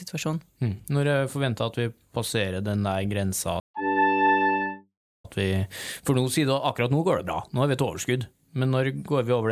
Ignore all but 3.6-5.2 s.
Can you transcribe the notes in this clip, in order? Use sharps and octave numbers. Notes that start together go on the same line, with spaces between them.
G2 A5